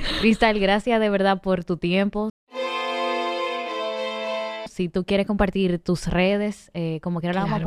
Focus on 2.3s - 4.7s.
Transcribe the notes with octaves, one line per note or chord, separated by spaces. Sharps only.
B3 F4 A4 C5
A3 E4 A4 C5
C5
C5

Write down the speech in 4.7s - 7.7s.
Si tú quieres compartir tus redes, eh, como quiera la vamos a Claro.